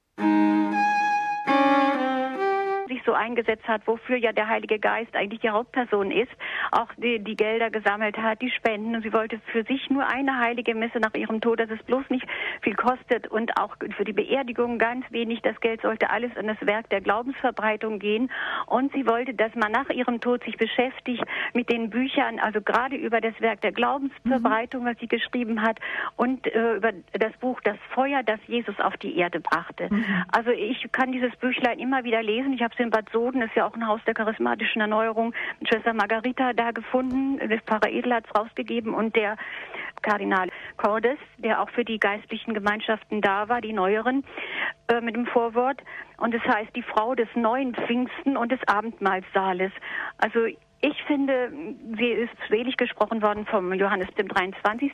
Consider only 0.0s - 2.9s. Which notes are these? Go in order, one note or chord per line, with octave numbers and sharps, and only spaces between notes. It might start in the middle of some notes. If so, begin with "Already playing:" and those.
G#3 D#4
G#5
C#4 D4
C4
G4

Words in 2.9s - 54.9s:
sich so eingesetzt hat, wofür ja der Heilige Geist eigentlich die Hauptperson ist, auch die, die Gelder gesammelt hat, die Spenden. Und sie wollte für sich nur eine heilige Messe nach ihrem Tod, dass es bloß nicht viel kostet und auch für die Beerdigung ganz wenig. Das Geld sollte alles in das Werk der Glaubensverbreitung gehen. Und sie wollte, dass man nach ihrem Tod sich beschäftigt beschäftigt mit den Büchern, also gerade über das Werk der Glaubensverbreitung, mhm. was sie geschrieben hat, und äh, über das Buch Das Feuer, das Jesus auf die Erde brachte. Mhm. Also ich kann dieses Büchlein immer wieder lesen. Ich habe es in Bad Soden, ist ja auch ein Haus der charismatischen Erneuerung, Schwester Margarita da gefunden. Das Pfarrer Edel hat es rausgegeben und der Kardinal Cordes, der auch für die geistlichen Gemeinschaften da war, die neueren, äh, mit dem Vorwort. Und es das heißt die Frau des neuen Pfingsten und des Abendmahlsaales. Also ich finde, sie ist selig gesprochen worden vom Johannes dem 23.